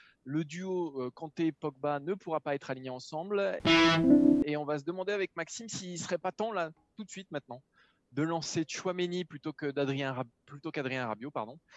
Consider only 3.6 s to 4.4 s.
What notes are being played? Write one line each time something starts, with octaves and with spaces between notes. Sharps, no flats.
E3 E4
E4
C4
D4